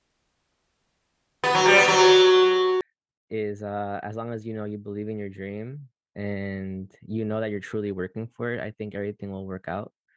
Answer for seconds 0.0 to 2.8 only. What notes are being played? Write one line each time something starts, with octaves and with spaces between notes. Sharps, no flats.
B3
F#3
G3
B3
F#3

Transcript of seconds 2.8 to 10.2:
is uh, as long as you know you believe in your dream and you know that you're truly working for it, I think everything will work out.